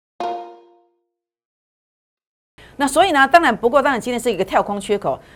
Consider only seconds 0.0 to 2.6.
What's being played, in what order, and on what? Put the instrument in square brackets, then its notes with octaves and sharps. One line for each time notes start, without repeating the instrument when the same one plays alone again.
[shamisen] F4 A#4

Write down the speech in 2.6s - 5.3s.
那所以呢，当然不过当然今天是一个跳空缺口，